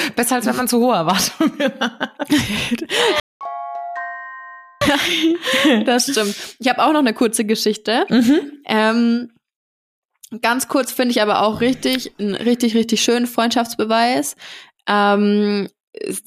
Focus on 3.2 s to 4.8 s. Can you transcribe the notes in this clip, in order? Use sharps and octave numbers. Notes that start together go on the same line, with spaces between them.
F5 G#5 C#6
F5
C6 G6 A#6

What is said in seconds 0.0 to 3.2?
Besser als wenn man zu hohe Erwartungen hat.